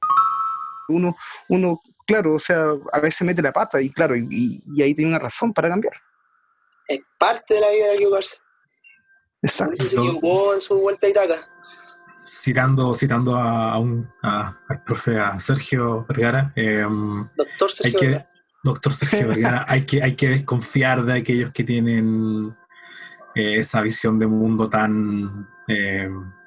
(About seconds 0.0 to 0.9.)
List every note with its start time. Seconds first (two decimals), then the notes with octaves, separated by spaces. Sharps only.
0.03 D#6
0.10 C#6
0.17 E6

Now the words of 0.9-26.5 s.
Uno, uno claro, o sea, a veces mete la pata y claro, y, ahí tiene una razón para cambiar. Es parte de la vida de equivocarse. Exacto. Se equivocó en su vuelta a Iraca. Citando, citando a, a un, a- al profe, a Sergio Vergara, eh, Doctor hay Sergio que, Vergara. doctor Sergio Vergara, hay que, hay que desconfiar de aquellos que tienen eh, esa visión de mundo tan eh,